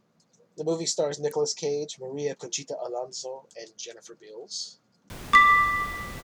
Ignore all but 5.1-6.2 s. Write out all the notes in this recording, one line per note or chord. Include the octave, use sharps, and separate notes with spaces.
D6 B6